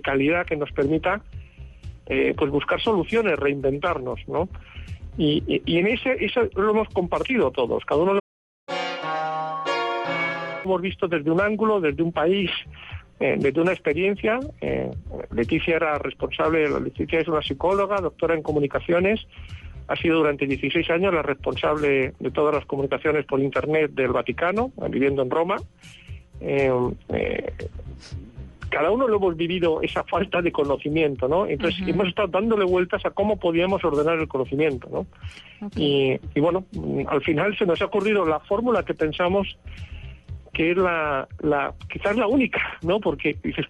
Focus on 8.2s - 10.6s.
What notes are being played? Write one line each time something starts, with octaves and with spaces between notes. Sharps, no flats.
F3 B3 C#4
D#3
F4 A#4 C#5
C3 E3 C#4